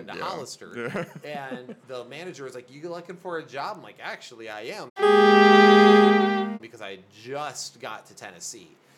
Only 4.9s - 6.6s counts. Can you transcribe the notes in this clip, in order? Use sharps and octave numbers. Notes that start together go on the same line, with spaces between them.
G#3 A#3 G4 G#4